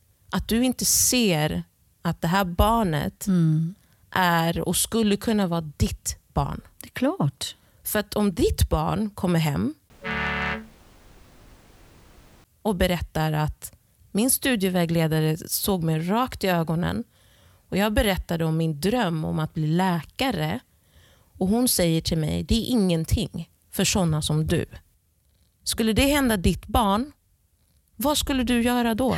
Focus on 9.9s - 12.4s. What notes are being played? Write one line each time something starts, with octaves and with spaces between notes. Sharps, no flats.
D2 D3 F#3